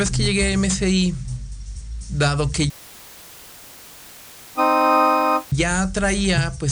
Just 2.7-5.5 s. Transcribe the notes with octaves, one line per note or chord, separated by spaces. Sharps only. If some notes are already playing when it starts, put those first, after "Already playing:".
C4 D#4 D#6